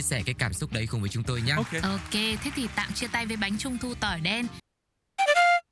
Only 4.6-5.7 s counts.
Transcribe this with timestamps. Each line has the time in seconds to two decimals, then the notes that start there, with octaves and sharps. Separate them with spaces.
5.19 G5
5.27 D5
5.35 F5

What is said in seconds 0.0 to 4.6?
sẻ cái cảm xúc đấy cùng với chúng tôi nhé. Ok. Ok, thế thì tạm chia tay với bánh trung thu tỏi đen.